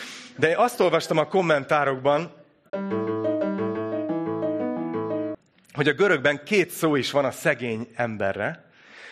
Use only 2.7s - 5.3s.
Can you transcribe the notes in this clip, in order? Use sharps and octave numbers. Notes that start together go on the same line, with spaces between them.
G3
A2
A2
D#4
G3
A2
A2
D#4
E3
A2
D#4
B3
E3
A2
D#4